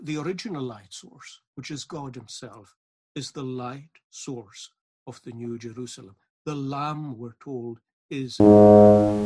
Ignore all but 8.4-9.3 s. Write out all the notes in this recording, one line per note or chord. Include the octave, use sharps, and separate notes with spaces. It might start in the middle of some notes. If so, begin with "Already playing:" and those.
Already playing: G#2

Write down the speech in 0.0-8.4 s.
the original light source, which is God Himself, is the light source of the New Jerusalem. The Lamb, we're told, is